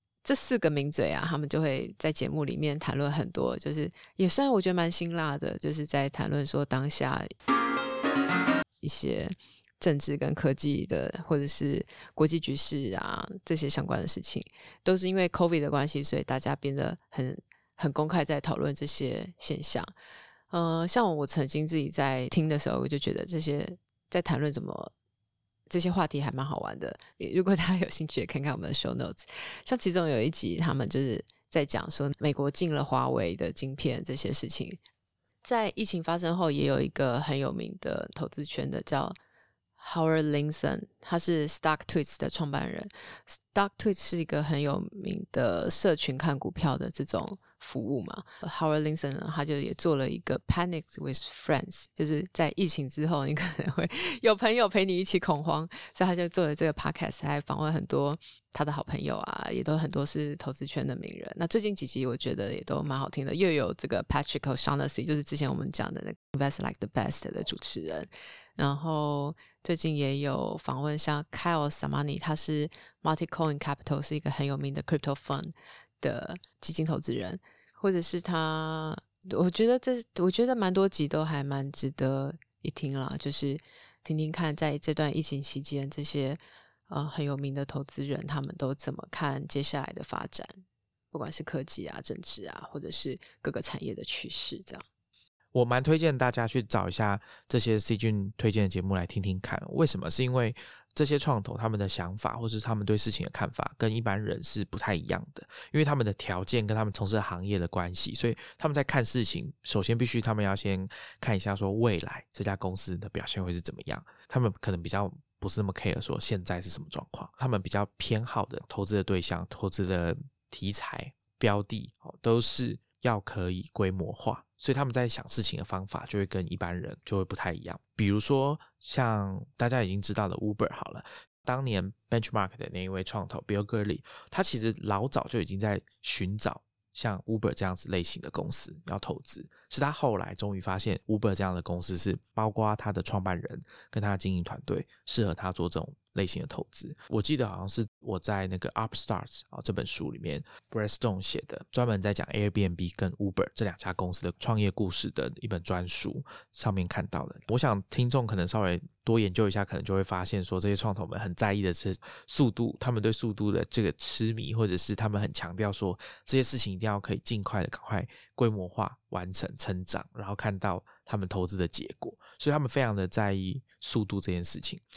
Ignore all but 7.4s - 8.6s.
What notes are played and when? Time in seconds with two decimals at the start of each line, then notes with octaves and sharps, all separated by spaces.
7.48 A#3 C4 C#4 F4 G4 G#4
7.77 C5
8.03 C#4 D#4 F4 F#4 A#4 C#5
8.15 C#4 F#4
8.29 F3 F#3 A3
8.46 F3 G3 C4 C#4 D#4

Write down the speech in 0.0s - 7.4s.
这四个名嘴啊，他们就会在节目里面谈论很多，就是也算我觉得蛮辛辣的，就是在谈论说当下